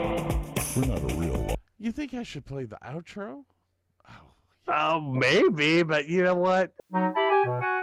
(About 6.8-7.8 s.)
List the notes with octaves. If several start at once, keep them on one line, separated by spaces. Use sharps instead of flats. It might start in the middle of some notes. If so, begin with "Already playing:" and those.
F#3 D#4
E4 G4 A5 B5
G4 G#5
B2
F#4 F#5 G#5